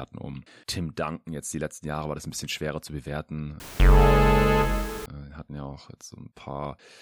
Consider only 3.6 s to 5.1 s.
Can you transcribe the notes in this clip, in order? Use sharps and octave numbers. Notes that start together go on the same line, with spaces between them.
F#1 G#3 G#4 A4